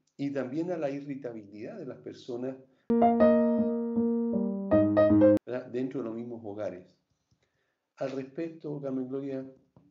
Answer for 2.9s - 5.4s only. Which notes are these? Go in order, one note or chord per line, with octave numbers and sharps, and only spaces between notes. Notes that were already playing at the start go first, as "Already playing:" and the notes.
Already playing: A#3
F5
A#3 D#5
A#3
A#3
G3
G#2 D#5
D#5
G#2
C5